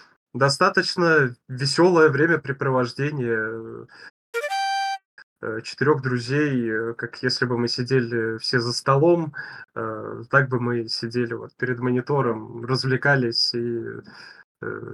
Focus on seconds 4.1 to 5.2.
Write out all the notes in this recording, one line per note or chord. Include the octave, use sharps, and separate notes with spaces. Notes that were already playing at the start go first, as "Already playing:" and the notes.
A#4
D5
G5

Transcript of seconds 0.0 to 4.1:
достаточно веселое времяпрепровождение